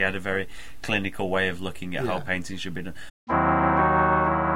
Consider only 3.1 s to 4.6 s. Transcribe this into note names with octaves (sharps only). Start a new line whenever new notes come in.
D#2 D#3 F#3 C4 E4
D#4 F#4
E4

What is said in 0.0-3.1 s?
he had a very clinical way of looking at how painting should be done.